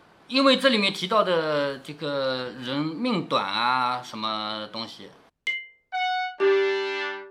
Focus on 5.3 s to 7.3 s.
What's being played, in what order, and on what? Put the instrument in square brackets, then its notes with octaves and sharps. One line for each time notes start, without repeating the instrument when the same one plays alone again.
[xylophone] C7 F#7
[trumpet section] F#5
[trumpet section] G3 D4 [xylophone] G4